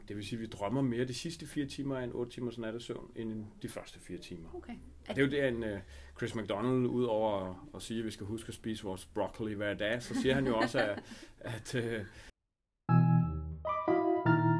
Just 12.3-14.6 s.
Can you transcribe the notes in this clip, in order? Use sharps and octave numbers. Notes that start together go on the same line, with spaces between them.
B2 E3 G#5 E6
D#2
D#5 B5 D6
E4 F#4 D#5 F5 B5
A#2 D#3 E4 A#5 F6 A6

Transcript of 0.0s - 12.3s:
Det vil sige, at vi drømmer mere de sidste fire timer af en 8 timers nattesøvn, end de første fire timer. Okay. Det er jo det, en uh, Chris McDonald, udover at, at sige, at vi skal huske at spise vores broccoli hver dag, så siger han jo også, at, at uh,